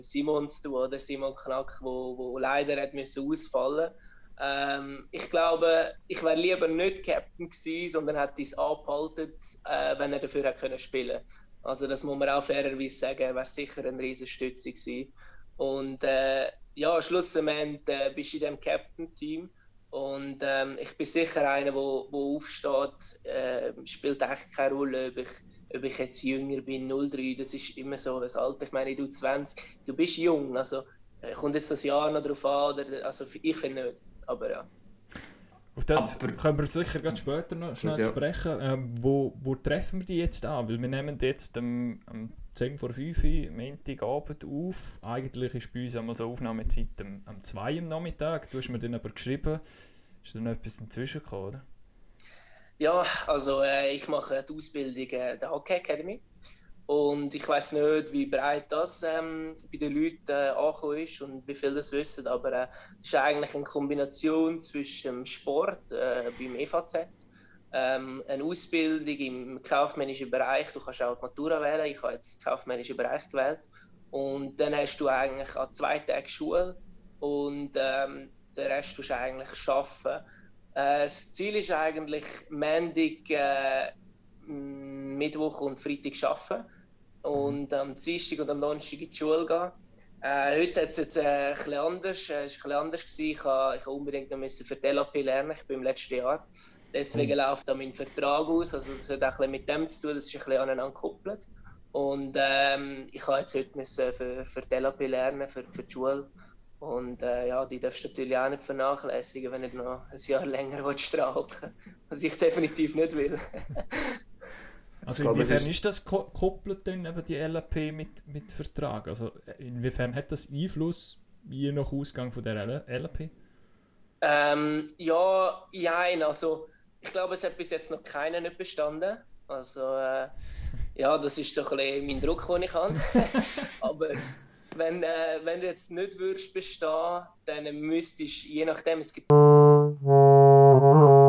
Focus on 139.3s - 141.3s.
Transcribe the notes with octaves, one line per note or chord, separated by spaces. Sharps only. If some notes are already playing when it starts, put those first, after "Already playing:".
Already playing: D3
C#3
C3
C#3
D#3
D3
C#3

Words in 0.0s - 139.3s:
Simon zu tun, oder Simon Knack, wo, wo leider hat müssen ausfallen Ähm, ich glaube, ich wäre lieber nicht Captain gewesen, sondern hätte es angehalten, äh, wenn er dafür hätte können spielen Also das muss man auch fairerweise sagen, wäre sicher eine riesige Stütze gewesen. Und äh, ja, schlussendlich äh, bist du in diesem Captain-Team und ähm, ich bin sicher einer, der wo, wo aufsteht, äh, spielt echt keine Rolle, ob ich, ob ich jetzt jünger bin, 03, das ist immer so das Alter. Ich meine, du 20, du bist jung, also äh, kommt jetzt das Jahr noch drauf an, oder, also ich finde nicht, aber ja. Auf das aber, können wir sicher ganz später noch schnell ja. sprechen. Ähm, wo, wo treffen wir die jetzt an? Weil wir nehmen jetzt am, am 10 vor 5 Uhr, Montagabend auf. Eigentlich ist bei uns einmal so Aufnahmezeit am, am 2 Uhr am Nachmittag. Du hast mir dann aber geschrieben, ist da noch etwas dazwischen gekommen, oder? Ja, also äh, ich mache die Ausbildung äh, der Hockey Academy. Und ich weiß nicht, wie breit das ähm, bei den Leuten äh, angekommen ist und wie viele das wissen, aber äh, es ist eigentlich eine Kombination zwischen Sport äh, beim EVZ, ähm, eine Ausbildung im kaufmännischen Bereich, du kannst auch die Matura wählen, ich habe jetzt den kaufmännischen Bereich gewählt. Und dann hast du eigentlich an zwei Tagen Schule und ähm, den Rest tust du eigentlich arbeiten. Äh, das Ziel ist eigentlich Montag, äh, Mittwoch und Freitag arbeiten und am Dienstag und am Donnerstag in die Schule gehen. Äh, heute hat es jetzt äh, ein bisschen anders. Äh, ein anders. Gewesen. Ich musste unbedingt noch für die LAP lernen. Ich bin im letzten Jahr. Deswegen mhm. läuft da mein Vertrag aus. Also das hat auch ein mit dem zu tun. Das ist ein bisschen aneinander gekoppelt. Und ähm, ich habe jetzt heute müssen für, für die LAP lernen, für, für die Schule. Und äh, ja, die darfst du natürlich auch nicht vernachlässigen, wenn du noch ein Jahr länger hocken Was ich definitiv nicht will. Also glaube, inwiefern ist, ist, das gekoppelt dann eben die LAP mit, mit Vertrag? Also inwiefern hat das Einfluss je nach Ausgang von der LAP? Ähm, ja, nein, also ich glaube, es hat bis jetzt noch keiner nicht bestanden. Also äh, ja, das ist so ein bisschen mein Druck, den ich habe. Aber wenn, äh, wenn du jetzt nicht würdest bestehen, dann müsstest du, je nachdem, es gibt